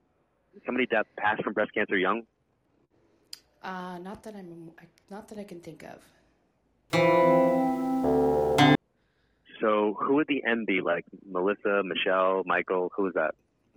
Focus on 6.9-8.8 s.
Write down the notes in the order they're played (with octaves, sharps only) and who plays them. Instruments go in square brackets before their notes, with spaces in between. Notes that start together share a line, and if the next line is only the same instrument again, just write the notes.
[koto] E3 [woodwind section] F3
[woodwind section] C4
C4
C4
D2
C3
[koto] D3 [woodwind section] C4